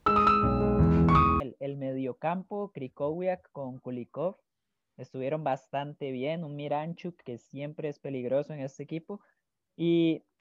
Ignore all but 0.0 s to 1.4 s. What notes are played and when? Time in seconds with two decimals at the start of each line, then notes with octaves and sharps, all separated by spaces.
0.06 G#3 E6
0.16 D#6
0.24 G#3 E6
0.43 B1
0.60 G#3
0.79 E2
0.97 E2
1.09 C#6
1.15 E2 D#6